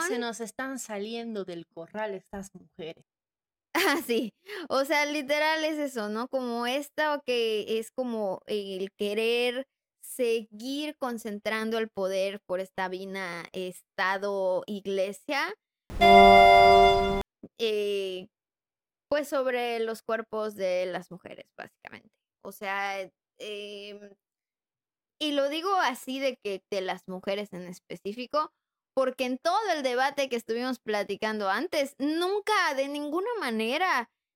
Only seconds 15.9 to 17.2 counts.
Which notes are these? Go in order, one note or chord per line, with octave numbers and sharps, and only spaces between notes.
G3 F5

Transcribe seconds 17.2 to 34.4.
eh, pues sobre los cuerpos de las mujeres, básicamente. O sea, em, y lo digo así de que de las mujeres en específico, porque en todo el debate que estuvimos platicando antes, nunca de ninguna manera,